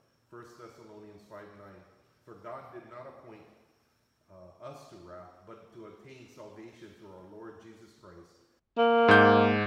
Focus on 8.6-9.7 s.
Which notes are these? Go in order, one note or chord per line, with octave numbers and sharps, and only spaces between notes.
A#3
G#2 G6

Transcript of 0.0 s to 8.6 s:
1 Thessalonians 5.9 For God did not appoint uh, us to wrath, but to obtain salvation through our Lord Jesus Christ.